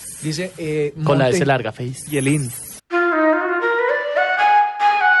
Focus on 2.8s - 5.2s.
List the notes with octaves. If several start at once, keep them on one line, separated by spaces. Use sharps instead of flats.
F4
D#4
F4
F#4
F4
A#4
B4
D5
F#5
G#5
G#5
F#5